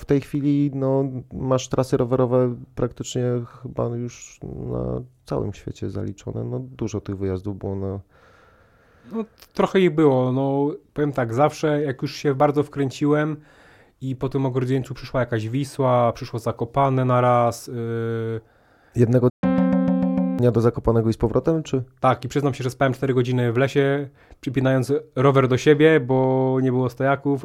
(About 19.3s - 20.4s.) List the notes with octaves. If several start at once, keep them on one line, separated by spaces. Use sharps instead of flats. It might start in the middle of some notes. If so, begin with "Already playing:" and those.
F#3 C4
F#3
F#3
F#3
F#3
F#3